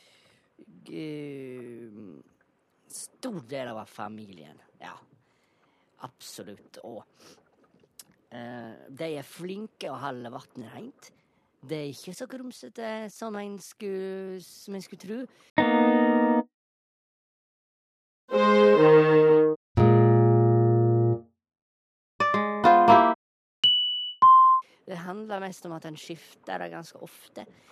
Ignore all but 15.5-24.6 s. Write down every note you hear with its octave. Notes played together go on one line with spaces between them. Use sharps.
A#3 B3 D#4
G#3 C5
D#3
A#2 G#3
D5
G#3
B3 F4 C5
A#3 E4 G4
F#7
C6